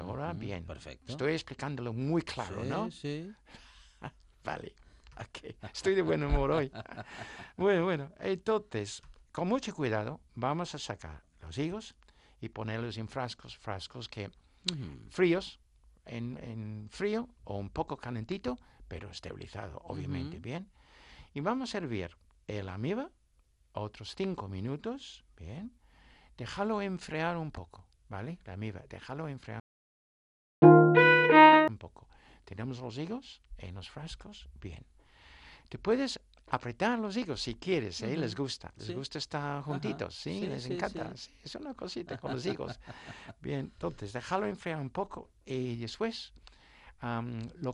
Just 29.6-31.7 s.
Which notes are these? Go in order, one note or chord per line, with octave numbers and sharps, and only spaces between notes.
D#3 F4
B4
D#4 A#5